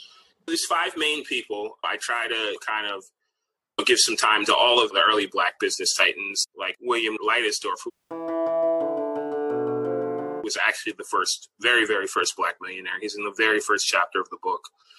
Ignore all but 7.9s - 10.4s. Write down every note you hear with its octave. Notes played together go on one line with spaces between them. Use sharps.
E3
E3
E3
E3
D3
D3
D3
D3
B2
B2
F3
F3
D3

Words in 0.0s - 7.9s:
There's five main people. I try to kind of give some time to all of the early black business titans like William Leidesdorff, who